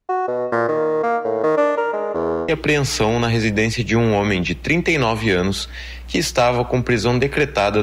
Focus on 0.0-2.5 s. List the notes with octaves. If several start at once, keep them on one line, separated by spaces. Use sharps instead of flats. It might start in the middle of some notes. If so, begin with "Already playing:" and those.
F#4
B2
A#2
D#3
A#3
A2
D#3
D4
A#4
G#3
E2